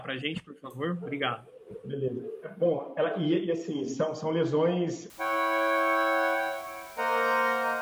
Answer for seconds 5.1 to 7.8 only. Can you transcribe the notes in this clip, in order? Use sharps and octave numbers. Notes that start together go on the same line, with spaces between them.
E4 C#5 F#5 G5
A#3 A#4 C5 D#5 F#5 A#5